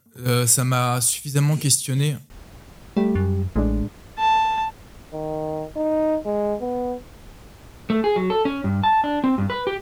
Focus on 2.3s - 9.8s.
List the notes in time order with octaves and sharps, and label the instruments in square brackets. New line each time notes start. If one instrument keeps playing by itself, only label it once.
[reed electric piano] G3 G4 [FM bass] A3
[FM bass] F#2
[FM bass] A1 [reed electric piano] A2 G#3 D4
[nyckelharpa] A5
[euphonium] D#3
D#4
G#3
B3
[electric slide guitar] A3
G#4
F#3
A4
C#4
G2
A5
D4
C4
G2
B4
G4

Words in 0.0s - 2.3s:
Euh, ça m'a suffisamment questionné.